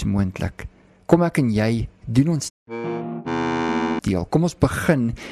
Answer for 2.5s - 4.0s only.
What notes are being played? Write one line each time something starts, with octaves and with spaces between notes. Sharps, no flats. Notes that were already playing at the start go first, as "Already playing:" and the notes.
A#2
E3 G3 A#3 F4
E2 C3
G3 A#3 E4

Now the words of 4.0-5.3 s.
deel. Kom ons begin